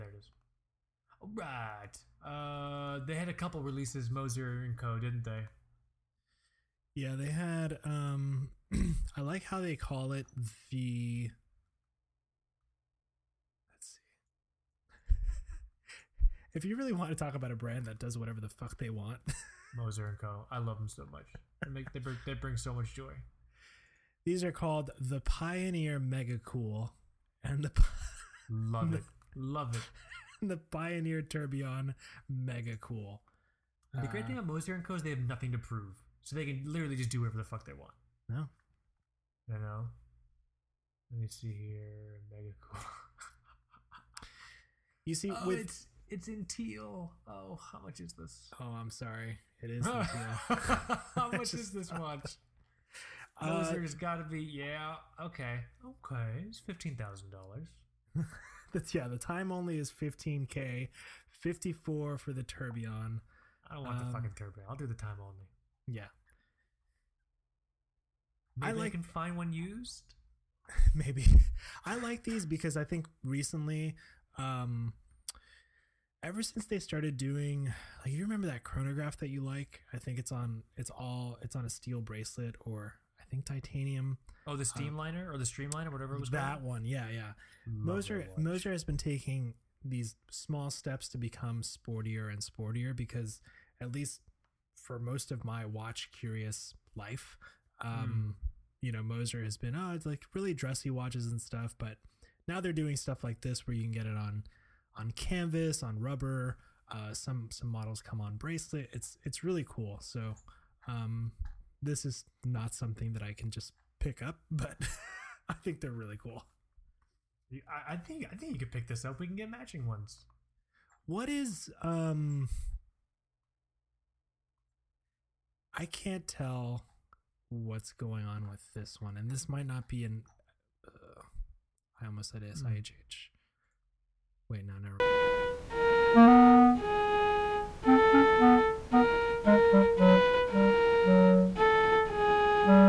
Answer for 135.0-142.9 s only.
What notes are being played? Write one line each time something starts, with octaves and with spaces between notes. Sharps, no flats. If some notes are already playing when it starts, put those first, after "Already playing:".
Already playing: B4
A#4
A#3
B3
G#4
C4 A4
C#4
B3
B3 A#4
G#3 A#4
G3
F#3 B4
G3 A#4
F#3
A4
G#4
G3